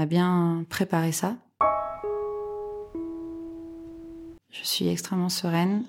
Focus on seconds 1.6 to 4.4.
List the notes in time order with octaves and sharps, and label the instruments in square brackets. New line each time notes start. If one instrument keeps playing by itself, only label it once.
[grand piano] D#5 G#5 C#6 [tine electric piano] E5 E6
[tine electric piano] G#4
E4